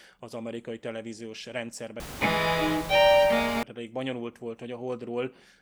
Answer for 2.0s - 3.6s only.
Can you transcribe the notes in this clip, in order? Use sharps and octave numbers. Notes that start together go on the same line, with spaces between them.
E3 G#3 G#4
D#4
D5 G5 A#5
G#3 A#3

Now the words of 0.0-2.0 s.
az amerikai televíziós rendszerbe.